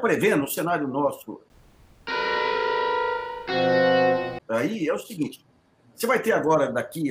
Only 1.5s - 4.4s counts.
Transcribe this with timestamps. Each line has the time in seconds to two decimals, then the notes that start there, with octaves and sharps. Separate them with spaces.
2.08 A#4 B4
3.49 B2 F3 C4 F#4